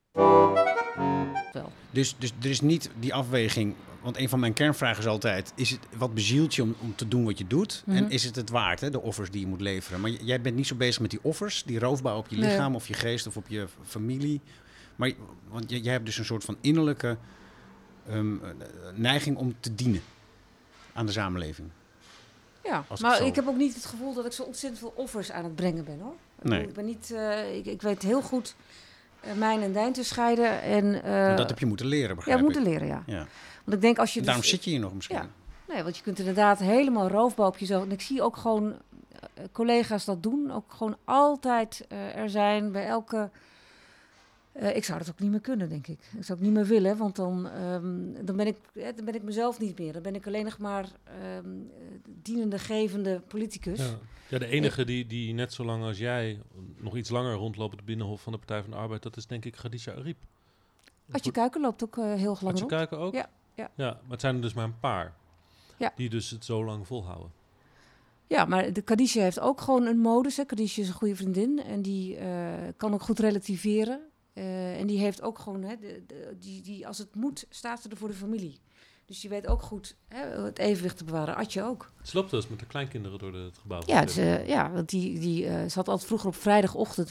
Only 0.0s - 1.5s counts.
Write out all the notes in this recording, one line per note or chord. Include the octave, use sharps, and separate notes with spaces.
G2 E3 G3
E5
F#5
A#4
F#2 C#3 F#3
G5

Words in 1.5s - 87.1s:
wel. Dus, dus er is niet die afweging. Want een van mijn kernvragen is altijd: is het, wat bezielt je om, om te doen wat je doet? Mhm. En is het het waard, hè, de offers die je moet leveren? Maar jij bent niet zo bezig met die offers, die roofbouw op je Nee. lichaam of je geest of op je familie. Maar want jij, jij hebt dus een soort van innerlijke ehm, eh, neiging om te dienen aan de samenleving. Ja, Als ik maar zo- ik heb ook niet het gevoel dat ik zo ontzettend veel offers aan het brengen ben hoor. Ik Nee. Ik ben niet, eh, ik, ik weet heel goed eh, mijn en dijn te scheiden. En, dat heb je moeten leren, ja, begrijp we moeten ik. leren, ja. Ja. Want ik denk als je. Daarom dus- zit je hier nog misschien. Ja. Nee, want je kunt inderdaad helemaal roofbouw op jezelf. En ik zie ook gewoon collega's dat doen. Ook gewoon altijd er zijn bij elke. Eh, ik zou dat ook niet meer kunnen, denk ik. Ik zou het niet meer willen, want dan, ehm, dan, ben ik, eh, dan ben ik mezelf niet meer. Dan ben ik alleen nog maar ehm, eh, dienende, gevende politicus. Ja. ja, de enige die, die net zo lang als jij nog iets langer rondloopt op het Binnenhof van de Partij van de Arbeid, dat is denk ik Khadija Ariep. Adje Kuiken loopt ook eh, heel lang Adje. Kuiken ook? Ja, ja. maar het zijn er dus maar een paar. Ja. Die dus het zo lang volhouden. Ja, maar de Kadisha heeft ook gewoon een modus. Hè. Kadisha is een goede vriendin en die kan ook goed relativeren. Eh, en die heeft ook gewoon, hè, de, de- die, die, als het moet, staat ze er voor de familie. Dus die weet ook goed hè, het evenwicht te bewaren. Atje ook. Ze loopt dus met de kleinkinderen door de, het gebouw. Ja, het eh, ja want die, die eh, ze had altijd vroeger op vrijdagochtend.